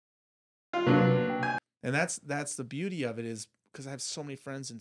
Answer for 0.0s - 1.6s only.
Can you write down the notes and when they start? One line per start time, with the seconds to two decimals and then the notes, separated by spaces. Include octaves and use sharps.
0.73 F4
0.87 C3 F#3 A#3 D4 B4
1.30 G5
1.43 G#5 G6